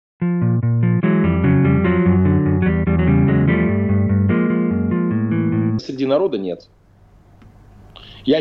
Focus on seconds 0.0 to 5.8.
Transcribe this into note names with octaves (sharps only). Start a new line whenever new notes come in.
F3
A#2
A#2
F3
E3 F#3 G#3
F2 G3
C#3 F#3
F2 G3
F3 F#3
F#2
D3
F#2
F#3
E2 G3
E2 G3
F#3
C#3 G3
E2 F#3 G#3
F3 G3 A3
G2
G2
G2
F3 G#3 A#3
F3
F#2
F3
A2
E3
A2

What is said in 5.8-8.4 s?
среди народа, нет. Я